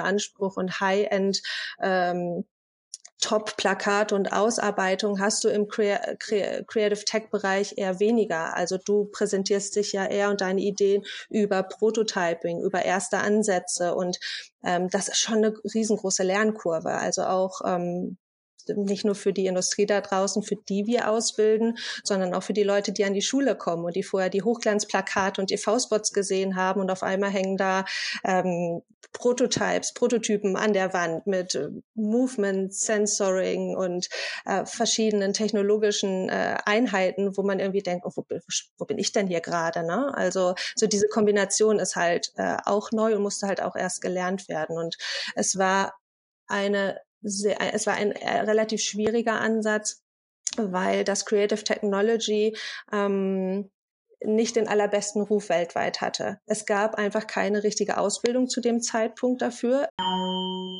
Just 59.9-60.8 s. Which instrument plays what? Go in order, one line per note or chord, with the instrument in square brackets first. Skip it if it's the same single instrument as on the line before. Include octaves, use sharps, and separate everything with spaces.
[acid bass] F#3 [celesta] A#5 [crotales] F#7 G7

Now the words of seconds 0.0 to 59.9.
Anspruch und High-End ähm, Top-Plakat und Ausarbeitung hast du im Creative Tech-Bereich eher weniger. Also du präsentierst dich ja eher und deine Ideen über Prototyping, über erste Ansätze und ähm, das ist schon eine riesengroße Lernkurve. Also auch ähm, nicht nur für die Industrie da draußen, für die wir ausbilden, sondern auch für die Leute, die an die Schule kommen und die vorher die Hochglanzplakate und EV-Spots gesehen haben und auf einmal hängen da ähm, Prototypes, Prototypen an der Wand mit äh, Movement, Sensoring und äh, verschiedenen technologischen äh, Einheiten, wo man irgendwie denkt, oh, wo, wo bin ich denn hier gerade? Ne? Also so diese Kombination ist halt äh, auch neu und musste halt auch erst gelernt werden. Und es war eine sehr, es war ein äh, relativ schwieriger Ansatz, weil das Creative Technology ähm, nicht den allerbesten Ruf weltweit hatte. Es gab einfach keine richtige Ausbildung zu dem Zeitpunkt dafür.